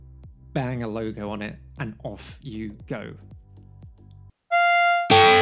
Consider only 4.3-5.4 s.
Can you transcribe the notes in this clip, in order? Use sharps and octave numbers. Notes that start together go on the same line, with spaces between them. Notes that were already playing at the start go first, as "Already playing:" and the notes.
F5
A4 G5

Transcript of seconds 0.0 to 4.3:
bang a logo on it, and off you go.